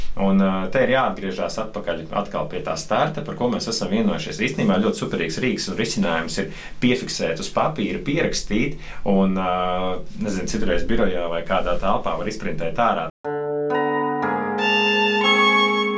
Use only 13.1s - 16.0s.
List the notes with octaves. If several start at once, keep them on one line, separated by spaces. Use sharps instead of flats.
D3
B3 A#5
G#2 A#3 G#4
A5 F7
C4 G#4 C#6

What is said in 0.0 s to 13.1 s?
Un uh, te ir jāatgriežas atpakaļ pie tā starta, par ko mēs esam vienojušies. Īstenībā ļoti superīgs rīks un risinājums ir piefiksēt uz papīra, pierakstīt, un, uh, nezinu, citreiz birojā vai kādā telpā var izprintēt ārā,